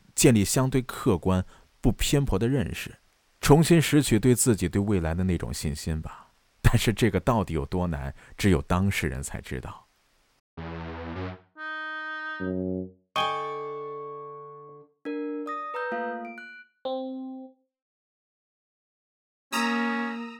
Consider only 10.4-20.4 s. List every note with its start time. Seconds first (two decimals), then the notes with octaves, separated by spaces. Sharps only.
10.57 E2
11.15 F#2
11.58 D#4
12.40 F#2
13.16 D3 D4 A4 D#5 G5 G#5 C#6
15.05 D4 A#4
15.46 D5 D#6 A#6
15.74 B4 A#5 E6 G6
15.92 A3 A#3 F4 F5
16.25 D7
16.38 F#6
16.85 C4
19.53 A#3 C#4 A#5 D#6 E6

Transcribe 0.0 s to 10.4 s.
建立相对客观、不偏颇的认识，重新拾取对自己、对未来的那种信心吧。但是这个到底有多难，只有当事人才知道。